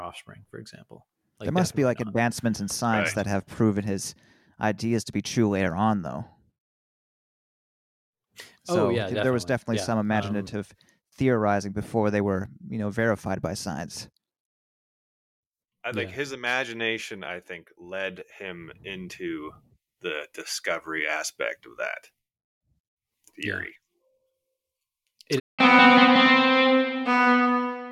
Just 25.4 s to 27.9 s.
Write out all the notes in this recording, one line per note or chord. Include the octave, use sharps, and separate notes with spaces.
B3 C4
C4
C4
C4
B3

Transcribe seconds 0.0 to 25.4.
offspring, for example. Like, there must be like not. advancements in science Right. that have proven his ideas to be true later on, though. Oh, So yeah, th- there was definitely. definitely Yeah. some Um, imaginative theorizing before they were, you know, verified by science. I think Yeah. his imagination, I think, led him into the discovery aspect of that theory. It